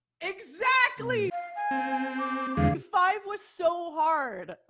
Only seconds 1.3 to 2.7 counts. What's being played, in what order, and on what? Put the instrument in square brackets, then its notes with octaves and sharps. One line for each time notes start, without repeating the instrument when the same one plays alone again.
[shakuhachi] F5
G#5
[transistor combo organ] C4
[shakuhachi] D6
[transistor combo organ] E2 D3 G#3 [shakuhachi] F5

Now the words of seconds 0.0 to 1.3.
Exactly.